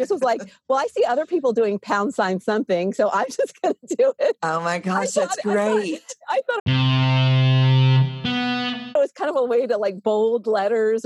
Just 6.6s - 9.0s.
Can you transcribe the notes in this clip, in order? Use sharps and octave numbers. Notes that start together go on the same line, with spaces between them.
C3
B3